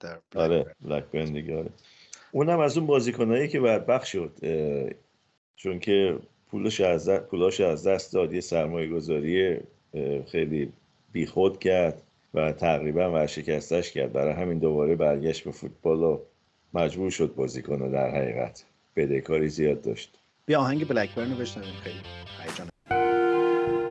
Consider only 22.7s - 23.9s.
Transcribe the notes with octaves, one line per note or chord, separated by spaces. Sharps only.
F4 A#4 F#5 D7
A#4 G5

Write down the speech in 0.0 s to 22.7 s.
در آره بلک دیگه آره. اونم از اون بازیکنایی که بدبخت شد چون که پولش از پولاش از دست داد. یه سرمایه گذاری خیلی بیخود کرد. و تقریبا ورشکستش کرد. برای همین دوباره برگشت به فوتبال و مجبور شد بازی کنه در حقیقت بدهکاری زیاد داشت. بیا آهنگ بلکبرن رو بشنویم. خیلی هیجان